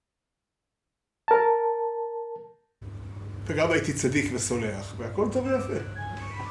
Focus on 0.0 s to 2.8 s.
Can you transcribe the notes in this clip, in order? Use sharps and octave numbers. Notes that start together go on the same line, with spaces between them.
A#4 A5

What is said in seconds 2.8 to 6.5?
וגם הייתי צדיק וסולח, והכל טוב ויפה.